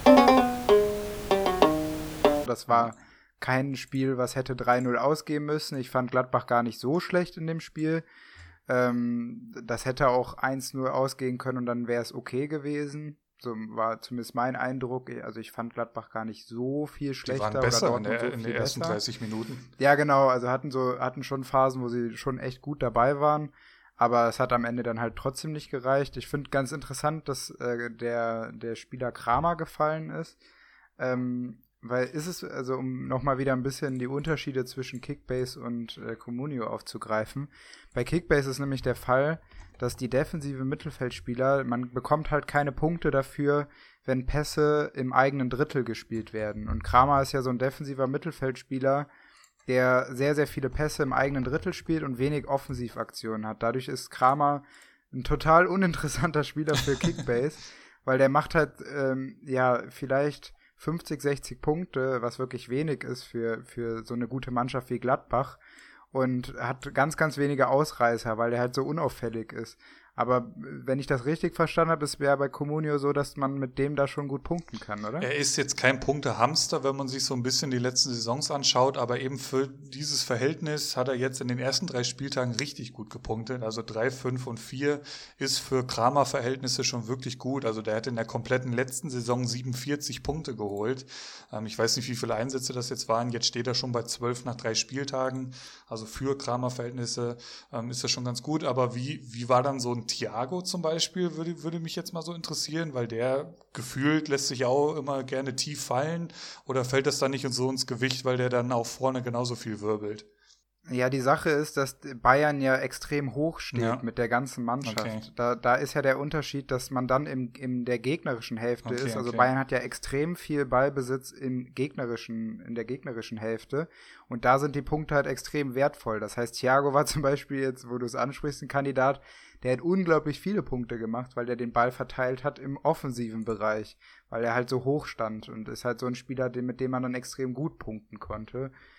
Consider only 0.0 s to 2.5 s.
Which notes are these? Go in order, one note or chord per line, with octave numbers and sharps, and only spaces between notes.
C4 D4
B3 C#4
C4
B3
G#3
G3
F#3
D#3
D3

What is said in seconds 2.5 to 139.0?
Das war kein Spiel, was hätte 3-0 ausgehen müssen. Ich fand Gladbach gar nicht so schlecht in dem Spiel. Ähm, das hätte auch 1-0 ausgehen können und dann wäre es okay gewesen. So war zumindest mein Eindruck. Also ich fand Gladbach gar nicht so viel schlechter. Die waren besser in, der, so in den ersten besser. 30 Minuten. Ja, genau. Also hatten so, hatten schon Phasen, wo sie schon echt gut dabei waren. Aber es hat am Ende dann halt trotzdem nicht gereicht. Ich finde ganz interessant, dass äh, der, der Spieler Kramer gefallen ist. Ähm, Weil ist es, also um nochmal wieder ein bisschen die Unterschiede zwischen Kickbase und äh, Comunio aufzugreifen. Bei Kickbase ist nämlich der Fall, dass die defensive Mittelfeldspieler, man bekommt halt keine Punkte dafür, wenn Pässe im eigenen Drittel gespielt werden. Und Kramer ist ja so ein defensiver Mittelfeldspieler, der sehr, sehr viele Pässe im eigenen Drittel spielt und wenig Offensivaktionen hat. Dadurch ist Kramer ein total uninteressanter Spieler für Kickbase, weil der macht halt, ähm, ja, vielleicht 50, 60 Punkte, was wirklich wenig ist für, für so eine gute Mannschaft wie Gladbach und hat ganz, ganz wenige Ausreißer, weil der halt so unauffällig ist. Aber wenn ich das richtig verstanden habe, es wäre bei Comunio so, dass man mit dem da schon gut punkten kann, oder? Er ist jetzt kein Punktehamster, wenn man sich so ein bisschen die letzten Saisons anschaut, aber eben für dieses Verhältnis hat er jetzt in den ersten drei Spieltagen richtig gut gepunktet. Also drei, fünf und vier ist für Kramer-Verhältnisse schon wirklich gut. Also der hat in der kompletten letzten Saison 47 Punkte geholt. Ähm, ich weiß nicht, wie viele Einsätze das jetzt waren. Jetzt steht er schon bei zwölf nach drei Spieltagen. Also für Kramer-Verhältnisse ähm, ist das schon ganz gut. Aber wie, wie war dann so ein Thiago zum Beispiel würde, würde mich jetzt mal so interessieren, weil der gefühlt lässt sich auch immer gerne tief fallen oder fällt das dann nicht so ins Gewicht, weil der dann auch vorne genauso viel wirbelt? Ja, die Sache ist, dass Bayern ja extrem hoch steht ja. mit der ganzen Mannschaft. Okay. Da, da ist ja der Unterschied, dass man dann im, in der gegnerischen Hälfte okay, ist. Also okay. Bayern hat ja extrem viel Ballbesitz im gegnerischen, in der gegnerischen Hälfte. Und da sind die Punkte halt extrem wertvoll. Das heißt, Thiago war zum Beispiel jetzt, wo du es ansprichst, ein Kandidat, der hat unglaublich viele Punkte gemacht, weil er den Ball verteilt hat im offensiven Bereich, weil er halt so hoch stand und ist halt so ein Spieler, mit dem man dann extrem gut punkten konnte